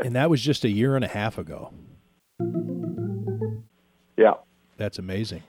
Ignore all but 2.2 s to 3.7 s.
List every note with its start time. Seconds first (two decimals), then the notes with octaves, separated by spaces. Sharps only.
2.39 A#2 F3 F4
2.54 E3 E4
2.69 C4
2.83 E3 E4
2.97 A2 F3 G3 F4
3.27 G3 G4
3.41 A3 A4